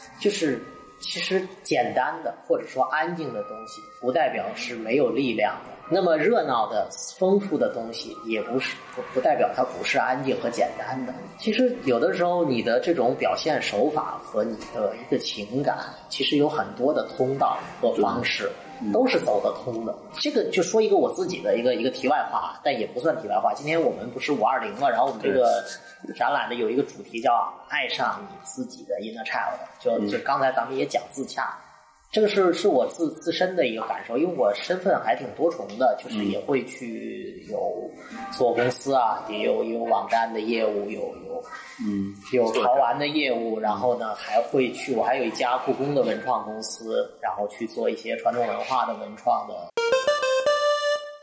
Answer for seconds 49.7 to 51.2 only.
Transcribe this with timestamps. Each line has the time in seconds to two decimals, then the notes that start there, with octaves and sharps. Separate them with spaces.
49.77 A#4
49.92 C5
50.07 D5
50.23 C5
50.46 D5